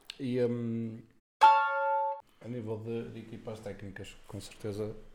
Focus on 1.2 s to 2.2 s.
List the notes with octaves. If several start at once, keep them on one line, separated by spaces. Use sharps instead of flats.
C#5 A5 F6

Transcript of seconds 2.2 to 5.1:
a nível de, de equipas técnicas, com certeza